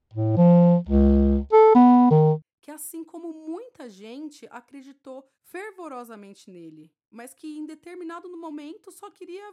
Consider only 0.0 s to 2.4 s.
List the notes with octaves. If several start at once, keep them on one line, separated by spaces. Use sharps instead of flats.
A2
F3
C#2
A4
B3
D#3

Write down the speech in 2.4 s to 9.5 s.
Que assim como muita gente acreditou fervorosamente nele, mas que em determinado momento só queria